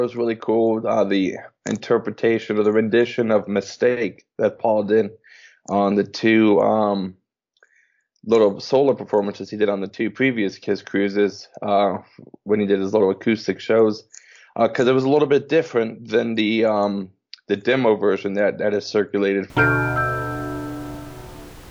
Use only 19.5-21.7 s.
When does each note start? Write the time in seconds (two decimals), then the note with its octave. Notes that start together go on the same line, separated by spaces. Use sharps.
19.57 D2 B2 A4 A#5 F6 G6 D7
19.96 E6 G6